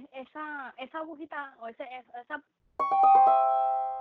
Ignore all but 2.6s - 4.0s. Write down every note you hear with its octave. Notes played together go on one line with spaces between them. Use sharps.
C#6
G5
D#6
C5
E5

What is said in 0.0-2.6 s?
esa, esa agujita o ese, esa